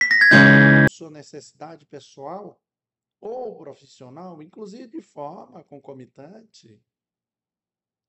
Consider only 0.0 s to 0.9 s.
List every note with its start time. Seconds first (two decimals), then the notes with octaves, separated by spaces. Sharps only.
0.01 B6
0.11 A#6
0.21 G#6
0.31 C#3 E3 G#3 D#4 G6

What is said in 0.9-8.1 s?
sua necessidade pessoal ou profissional, inclusive de forma concomitante.